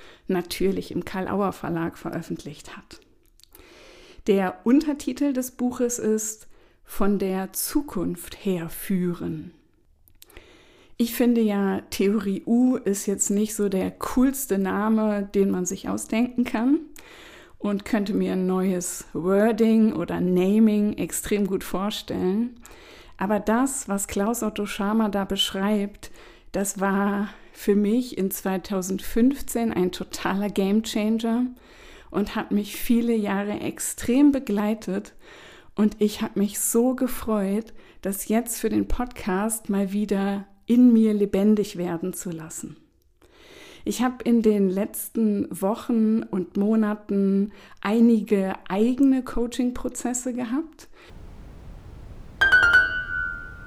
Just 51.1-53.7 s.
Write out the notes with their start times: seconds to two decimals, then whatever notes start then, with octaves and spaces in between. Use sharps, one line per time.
52.41 G6
52.52 F#6
52.63 F6
52.73 F#6